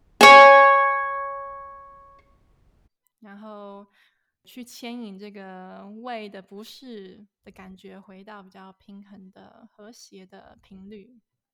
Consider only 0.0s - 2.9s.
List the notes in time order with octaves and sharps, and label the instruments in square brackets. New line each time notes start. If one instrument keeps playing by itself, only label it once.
[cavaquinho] C#5 G#5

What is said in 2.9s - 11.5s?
然后。去牵引这个胃的不适的感觉回到比较平衡的和谐的频率，